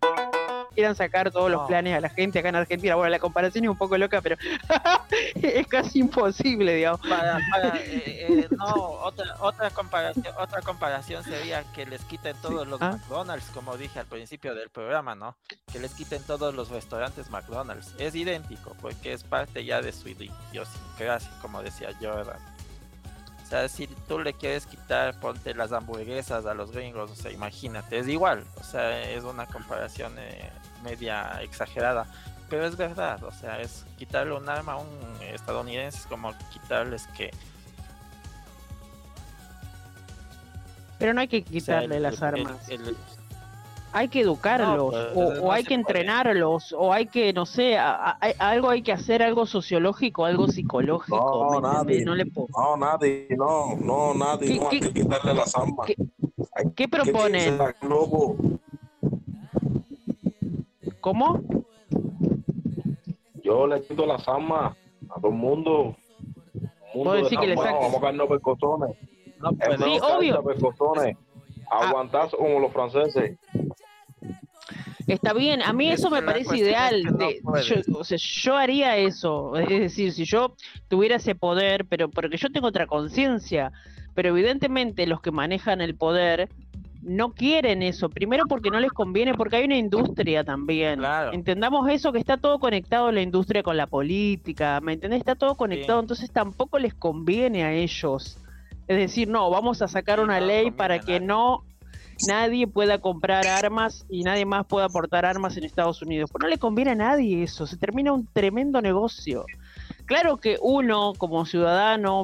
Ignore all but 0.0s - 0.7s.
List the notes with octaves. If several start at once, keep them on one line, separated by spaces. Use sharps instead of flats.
E3 B4
B3 B4
E3 B4
B3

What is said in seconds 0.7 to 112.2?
quieran sacar todos los planes a la gente acá en Argentina. Bueno, la comparación es un poco loca, pero es casi imposible, digamos. Eh, eh, no, otra, otra, comparación, otra comparación sería que les quiten todos los ah. McDonald's, como dije al principio del programa, ¿no? Que les quiten todos los restaurantes McDonald's. Es idéntico, porque es parte ya de su así como decía Jordan. O sea, si tú le quieres quitar, ponte las hamburguesas a los gringos, o sea, imagínate, es igual, o sea, es una comparación eh, media exagerada, pero es verdad, o sea, es quitarle un arma a un estadounidense, es como quitarles que... Pero no hay que quitarle las armas hay que educarlos pues, o, hay que entrenarlos o hay que no sé algo hay que hacer algo sociológico algo psicológico no nadie. no, le no nadie no no nadie no hay que quitarle la samba. ¿qué, proponen cómo yo le quito la samba a todo el mundo, mundo decir que le vamos a caernos pescozones no, pues, sí, obvio. aguantar como los franceses Está bien, a mí eso me parece ideal. yo, o sea, yo haría eso. Es decir, si yo tuviera ese poder, pero porque yo tengo otra conciencia. Pero evidentemente los que manejan el poder no quieren eso. Primero porque no les conviene, porque hay una industria también. Entendamos eso, que está todo conectado la industria con la política. ¿Me entendés? Está todo conectado, entonces tampoco les conviene a ellos. Es decir, no, vamos a sacar una ley para que no nadie pueda comprar armas y nadie más pueda aportar armas en Estados Unidos. Pues no le conviene a nadie eso, se termina un tremendo negocio. Claro que uno como ciudadano